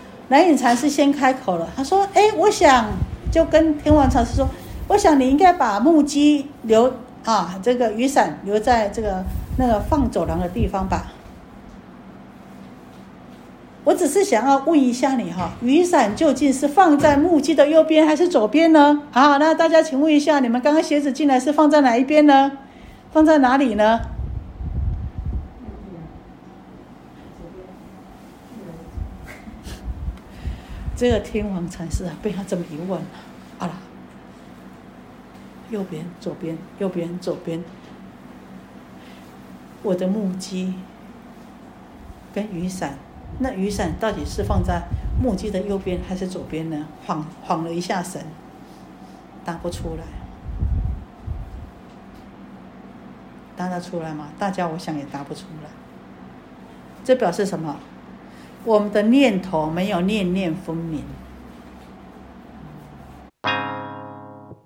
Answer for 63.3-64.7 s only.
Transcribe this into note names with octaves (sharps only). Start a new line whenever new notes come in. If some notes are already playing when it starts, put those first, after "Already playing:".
G#2 C#3 C4 G#5 A#5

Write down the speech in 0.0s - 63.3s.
蓝隐禅师先开口了，他说：“哎，我想就跟天王禅师说，我想你应该把木屐留啊，这个雨伞留在这个那个放走廊的地方吧。我只是想要问一下你哈，雨伞究竟是放在木屐的右边还是左边呢？好，那大家请问一下，你们刚刚鞋子进来是放在哪一边呢？放在哪里呢？这个天王禅师啊，被他这么一问，啊啦，右边、左边、右边、左边，我的木屐跟雨伞，那雨伞到底是放在木屐的右边还是左边呢？晃晃了一下神，答不出来，答得出来吗？大家我想也答不出来，这表示什么？我们的念头没有念念分明。